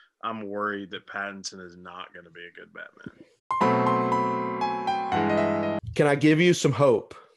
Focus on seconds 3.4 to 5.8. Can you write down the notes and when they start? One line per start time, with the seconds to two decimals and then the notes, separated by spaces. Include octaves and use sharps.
3.51 C6
3.61 B2 F#3 A3 C4 B5
3.87 C6
4.12 B5
4.61 G#5
4.87 G5
5.12 G2 E3 G#3 F#5
5.29 D#5
5.37 E5
5.63 D#5